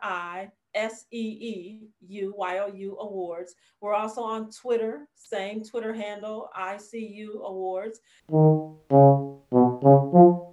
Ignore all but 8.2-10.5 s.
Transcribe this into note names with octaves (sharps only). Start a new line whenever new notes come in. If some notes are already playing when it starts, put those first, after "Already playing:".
D#3
C#3
B2
C#3
F3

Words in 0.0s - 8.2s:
I, S E E U Y O U Awards. We're also on Twitter, same Twitter handle, ICU Awards.